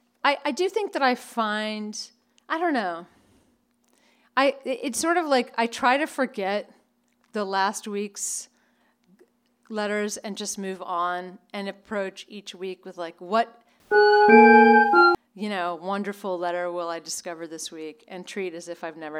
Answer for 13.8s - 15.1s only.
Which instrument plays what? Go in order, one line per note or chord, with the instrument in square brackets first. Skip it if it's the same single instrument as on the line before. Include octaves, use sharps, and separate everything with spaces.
[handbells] G#4 [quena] G#5 [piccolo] F#6
[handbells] A#3 A4 D7 [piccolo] G6
[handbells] F4 G5 [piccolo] F6